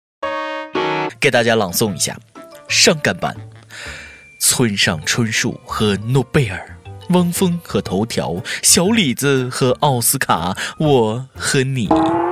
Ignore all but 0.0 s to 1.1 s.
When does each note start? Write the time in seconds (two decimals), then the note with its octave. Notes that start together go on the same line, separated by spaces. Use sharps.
0.23 D#4 C#5
0.75 F#3 C#4 D#4 F#4 A4 A#4 D6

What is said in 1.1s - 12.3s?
给大家朗诵一下：伤感版，村上春树和诺贝尔，汪峰和头条，小李子和奥斯卡，我和你。